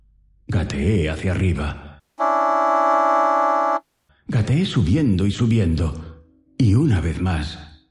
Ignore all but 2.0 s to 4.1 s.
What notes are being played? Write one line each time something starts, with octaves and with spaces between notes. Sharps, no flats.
C#4 D4 E4